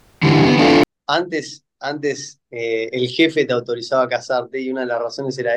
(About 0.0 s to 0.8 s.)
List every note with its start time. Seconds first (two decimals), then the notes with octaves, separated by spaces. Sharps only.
0.23 D3 E3 G3
0.45 B3
0.59 D4 E4 F4 A4